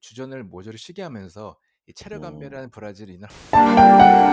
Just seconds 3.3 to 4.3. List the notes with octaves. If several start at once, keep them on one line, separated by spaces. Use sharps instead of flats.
G3 A#3 D4 A5
G5
F#5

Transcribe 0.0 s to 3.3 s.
주전을 모조리 쉬게 하면서 이 체력 음. 안배라는 브라질이 이날